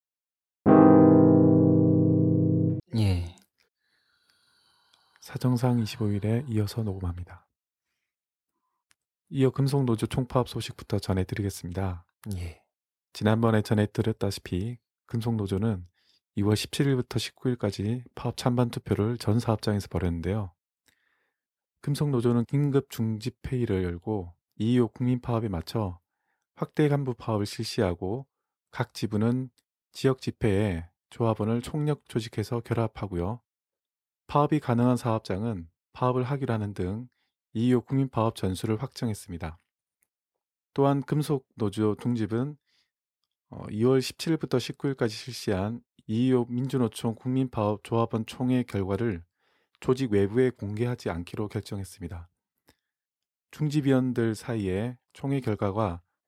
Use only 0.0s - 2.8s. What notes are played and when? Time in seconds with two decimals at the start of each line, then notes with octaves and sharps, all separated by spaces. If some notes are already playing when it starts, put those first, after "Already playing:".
0.66 G#2 C3 D#3 E3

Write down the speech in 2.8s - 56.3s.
예. 사정상 25일에 이어서 녹음합니다. 이어 금속노조 총파업 소식부터 전해드리겠습니다. 예. 지난번에 전해드렸다시피 금속노조는 2월 17일부터 19일까지 파업 찬반 투표를 전 사업장에서 벌였는데요. 금속노조는 긴급 중집회의를 열고 2.25 국민파업에 맞춰 확대 간부 파업을 실시하고 각 지부는 지역 집회에 조합원을 총력 조직해서 결합하고요. 파업이 가능한 사업장은 파업을 하기로 하는 등 2.25 국민파업 전술을 확정했습니다. 또한 금속 노조 중집은 2월 어, 17일부터 19일까지 실시한 2.25 민주노총 국민파업 조합원 총회 결과를 조직 외부에 공개하지 않기로 결정했습니다. 중집위원들 사이에 총회 결과가